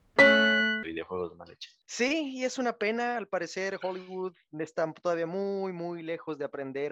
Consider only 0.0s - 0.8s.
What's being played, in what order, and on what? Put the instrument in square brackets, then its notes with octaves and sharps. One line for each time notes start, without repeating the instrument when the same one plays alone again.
[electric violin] A3 F#6 [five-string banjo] C#4 [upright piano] B6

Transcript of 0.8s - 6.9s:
videojuegos mal hecha. Sí, y es una pena, al parecer Hollywood está todavía muy, muy lejos de aprender